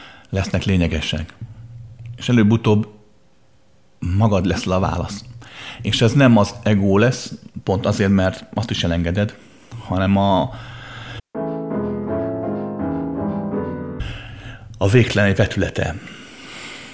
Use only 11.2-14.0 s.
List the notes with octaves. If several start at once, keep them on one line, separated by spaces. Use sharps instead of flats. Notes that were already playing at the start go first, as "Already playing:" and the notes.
C#3 E3 A3
F2 C3 F3 G#3 B3
A2 F3 A3 C#4 E4
D#3 G#3 C4 F4
D#2 C#3 E3
G#2 E3 G3 C4
F2 D3 F#3 B3